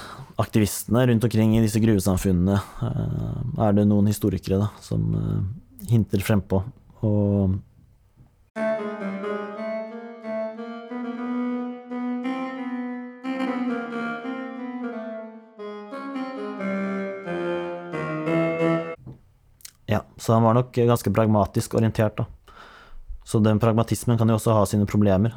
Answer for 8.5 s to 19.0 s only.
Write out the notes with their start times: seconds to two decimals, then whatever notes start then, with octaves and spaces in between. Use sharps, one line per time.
8.56 A3
8.78 G#3
9.00 G3
9.23 G#3
9.56 A3
9.90 A#3
10.23 A3
10.57 A#3
10.90 B3
11.03 A#3
11.17 B3
11.91 B3
12.24 C4
12.57 B3
13.24 C4
13.39 C4
13.47 B3
13.69 A#3
13.91 A#3
14.24 C4
14.58 B3
14.83 A#3
14.92 A3
15.59 G#3
15.92 C#4
16.15 C4
16.37 G#3
16.59 G3
17.26 F3
17.93 D#3
18.26 E3
18.59 E3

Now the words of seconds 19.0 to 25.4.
ja, så han var nok ganske pragmatisk orientert, da. Så den pragmatismen kan jo også ha sine problemer.